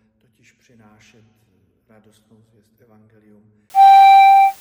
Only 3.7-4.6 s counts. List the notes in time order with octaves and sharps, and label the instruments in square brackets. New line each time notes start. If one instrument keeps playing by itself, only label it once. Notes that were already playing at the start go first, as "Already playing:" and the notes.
[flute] G5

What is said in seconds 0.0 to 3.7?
totiž přinášet radostnou zvěst evangelium